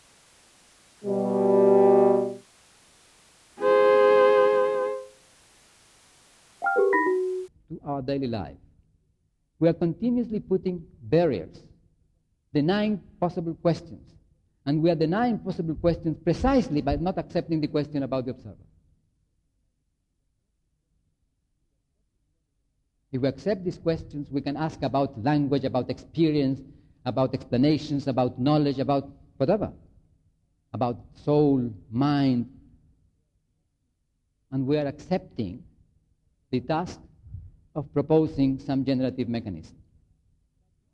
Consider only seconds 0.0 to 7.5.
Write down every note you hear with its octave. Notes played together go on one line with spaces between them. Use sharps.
B2 G3
G#4 C5
F5 G5 F6
G4 G#4 A#4 B4
D#4 E4 B5 A#6 B6
F#4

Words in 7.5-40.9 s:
to our daily life. We are continuously putting barriers, denying possible questions. And we are denying possible questions precisely by not accepting the question about the observer. If we accept these questions, we can ask about language, about experience, about explanations, about knowledge, about whatever, about soul, mind. And we are accepting the task of proposing some generative mechanism.